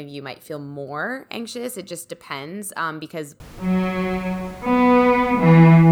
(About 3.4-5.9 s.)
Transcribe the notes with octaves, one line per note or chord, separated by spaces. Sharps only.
F#3
B3
E3